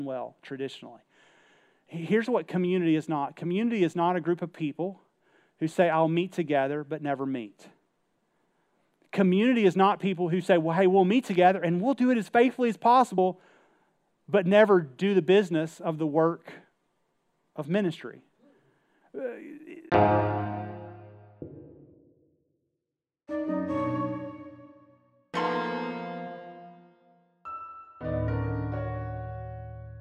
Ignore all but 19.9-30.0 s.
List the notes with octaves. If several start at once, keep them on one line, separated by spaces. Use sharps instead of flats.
G#2 F3
D#4 D5
F#2 F#3 D#4 D5
B2 D4 D#4 C#5
F3 A#3 B3 D#4 A4 C6
E6
D2 A2 D#3 B3 D#4 D5
D3 C#4 A#4
F#4 C#5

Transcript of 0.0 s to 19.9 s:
well traditionally. Here's what community is not community is not a group of people who say, I'll meet together, but never meet. Community is not people who say, well, hey, we'll meet together and we'll do it as faithfully as possible, but never do the business of the work of ministry. Uh,